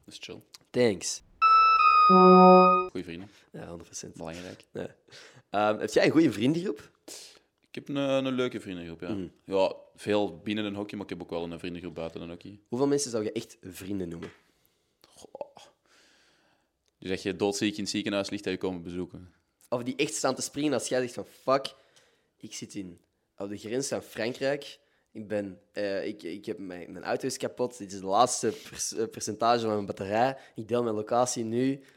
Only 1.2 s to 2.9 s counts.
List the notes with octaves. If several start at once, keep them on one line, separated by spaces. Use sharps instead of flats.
E6
D#6
F#3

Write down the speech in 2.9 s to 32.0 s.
Goeie vrienden. Ja, 100%. Belangrijk. Nee. Ehm, heb jij een goede vriendengroep? Ik heb een, een leuke vriendengroep, ja. Mhm. Ja, veel binnen een hockey, maar ik heb ook wel een vriendengroep buiten een hockey. Hoeveel mensen zou je echt vrienden noemen? Dus dat je doodziek in het ziekenhuis ligt, dat je komen bezoeken. Of die echt staan te springen als jij zegt van fuck, ik zit in, op de grens van Frankrijk. Ik, ben, eh, ik, ik heb mijn, mijn auto is kapot. Dit is de laatste eh, percentage van mijn batterij. Ik deel mijn locatie nu.